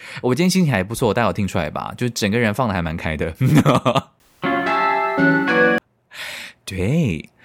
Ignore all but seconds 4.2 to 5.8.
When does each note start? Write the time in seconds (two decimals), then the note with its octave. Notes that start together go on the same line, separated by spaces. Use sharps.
4.44 F#3 C#4 F4
4.66 G4 E5 G#5 A5 E6 C7
5.18 E3 F#3 C#4 F#6
5.48 A#3 E4 F#4 B4 D5 G#6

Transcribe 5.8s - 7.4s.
对，